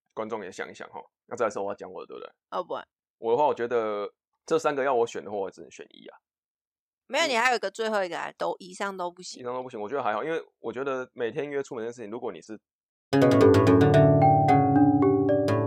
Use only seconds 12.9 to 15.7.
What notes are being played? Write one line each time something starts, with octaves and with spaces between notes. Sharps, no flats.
C#3
B2
A2
G2 A4
A2
F#2 A4
D3
D3 E5
G5
C#3 F#5
D4
G4
D5
A2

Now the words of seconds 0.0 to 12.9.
观众也想一想哈。那再来说我要讲我的，对不对？哦不，我的话，我觉得这三个要我选的话，我只能选一啊，没有，你还有一个最后一个啊，都以上都不行以。上都不行。我觉得还好，因为我觉得每天约出门这件事情，如果你是